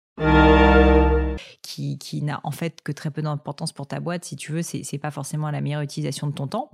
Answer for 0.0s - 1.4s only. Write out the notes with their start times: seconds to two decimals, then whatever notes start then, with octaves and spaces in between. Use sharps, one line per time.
0.20 C2 D#3 A#4 A5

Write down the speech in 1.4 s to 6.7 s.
qui, qui n'a en fait que très peu d'importance pour ta boîte, si tu veux, c'est pas forcément la meilleure utilisation de ton temps.